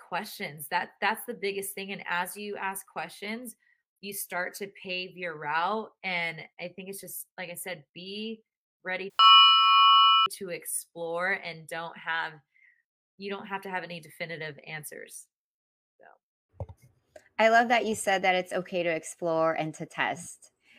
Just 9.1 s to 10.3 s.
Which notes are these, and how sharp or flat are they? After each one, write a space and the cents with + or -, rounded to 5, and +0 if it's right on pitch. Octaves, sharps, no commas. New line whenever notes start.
C#6 +0 E6 +0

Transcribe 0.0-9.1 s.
questions. That that's the biggest thing. And as you ask questions, you start to pave your route. And I think it's just, like I said, be ready